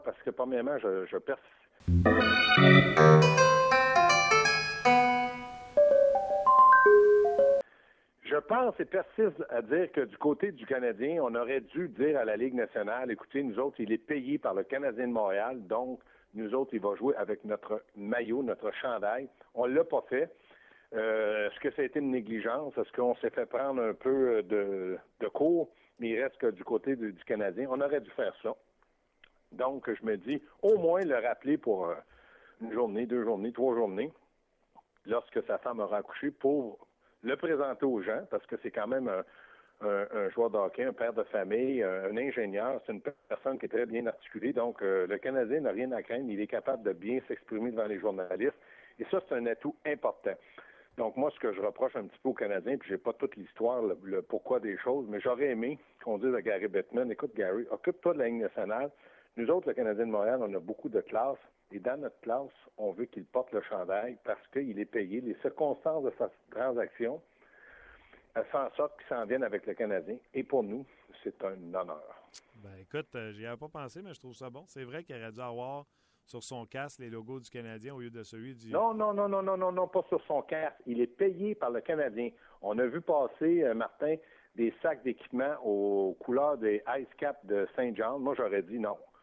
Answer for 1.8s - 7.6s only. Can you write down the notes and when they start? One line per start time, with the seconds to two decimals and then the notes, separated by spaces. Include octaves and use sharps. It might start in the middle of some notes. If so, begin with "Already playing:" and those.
1.88 F2
2.06 A3 B3 C4 E4 D5 D#5
2.21 F#5 D#6 F#6
2.57 C#3 F#3 D#5 E5 D6
2.97 D#2
3.22 B4
3.38 C5
3.72 C4
3.96 F4
4.09 D5
4.31 A4
4.45 G#5
4.85 B3
5.77 D5
5.91 C#5
6.15 G5
6.30 D5
6.46 C6
6.59 C6
6.72 G6
6.86 G#4
7.25 F5
7.39 C#5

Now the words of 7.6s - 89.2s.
je pense et persiste à dire que du côté du Canadien, on aurait dû dire à la Ligue nationale, écoutez, nous autres, il est payé par le Canadien de Montréal, donc nous autres, il va jouer avec notre maillot, notre chandail. On l'a pas fait. Euh, est-ce que ça a été une négligence? Est-ce qu'on s'est fait prendre un peu de, de cours? Mais il reste que du côté du, Canadien, on aurait dû faire ça. Donc, je me dis, au moins le rappeler pour euh, une journée, deux journées, trois journées, lorsque sa femme aura accouché, pour le présenter aux gens, parce que c'est quand même un, un, joueur de un père de famille, un, ingénieur, c'est une personne qui est très bien articulée. Donc, euh, le Canadien n'a rien à craindre. Il est capable de bien s'exprimer devant les journalistes. Et ça, c'est un atout important. Donc, moi, ce que je reproche un petit peu aux Canadiens, puis j'ai pas toute l'histoire, le, pourquoi des choses, mais j'aurais aimé qu'on dise à Gary Bettman, écoute, Gary, occupe-toi de la ligne nationale. Nous autres, le Canadien de Montréal, on a beaucoup de classes. Et dans notre classe, on veut qu'il porte le chandail parce qu'il est payé. Les circonstances de sa transaction fait en sorte qu'il s'en vienne avec le Canadien. Et pour nous, c'est un honneur. Ben écoute, euh, j'y avais pas pensé, mais je trouve ça bon. C'est vrai qu'il aurait dû avoir sur son casque les logos du Canadien au lieu de celui du. Non, non, non, non, non, non, non, pas sur son casque. Il est payé par le Canadien. On a vu passer, euh, Martin, des sacs d'équipement aux couleurs des Ice Cap de Saint John. Moi, j'aurais dit non.